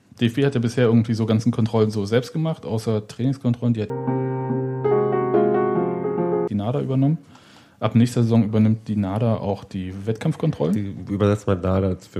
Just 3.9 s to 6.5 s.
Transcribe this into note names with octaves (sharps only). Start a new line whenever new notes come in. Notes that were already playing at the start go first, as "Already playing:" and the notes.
Already playing: C3 A#4
C3
C3
G#4
G#3 F#4
F#4
G#3 F4
F#4
F3 F4
G#4
F3
G#4